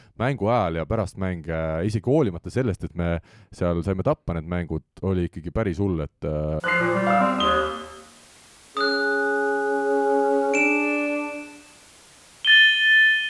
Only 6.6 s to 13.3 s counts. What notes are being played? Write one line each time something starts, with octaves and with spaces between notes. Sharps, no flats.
F3 F#6 C7
A#2
G3
F5 E6
C4 D5
D#2 D#6 G7
C#4 G#4 D#6 F#6
D4 D7 E7
A6 D#7 G7